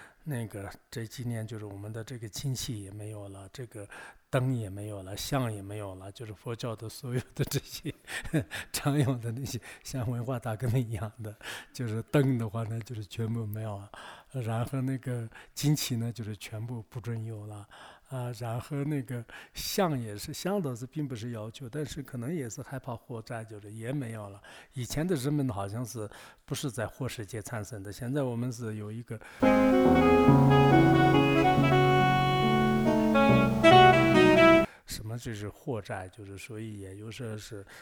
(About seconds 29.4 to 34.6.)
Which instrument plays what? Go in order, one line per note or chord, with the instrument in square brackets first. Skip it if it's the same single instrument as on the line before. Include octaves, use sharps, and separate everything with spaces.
[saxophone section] G#3 [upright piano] C4
[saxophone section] F#4
[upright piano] E2
[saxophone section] F#4
G#4
[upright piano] C#3
[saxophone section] G#4
[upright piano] E3 [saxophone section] F#4
[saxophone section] F#4
[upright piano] C#4 [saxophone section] G#4
[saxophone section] E4
F#4
[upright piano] C#3
[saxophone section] E4
F#4
[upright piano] F#3
A3
[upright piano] A3 [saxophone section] D#4
[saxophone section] C#4
[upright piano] C2
[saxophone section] E4
[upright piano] C3 [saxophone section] F#4
[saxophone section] E4
[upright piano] F#3 [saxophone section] D#4
[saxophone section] E4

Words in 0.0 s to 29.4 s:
那个这几年就是我们的这个亲戚也没有了，这个。灯也没有了，像也没有了，就是佛教的所有的这些常用的那些像文化大革命一样的，就是灯的话呢，就是全部没有了，然后那个金器呢，就是全部不准有了。啊，然后那个香也是香倒是并不是要求，但是可能也是害怕火灾，就是也没有了。以前的人们好像是不是在火世界产生的，现在我们是有一个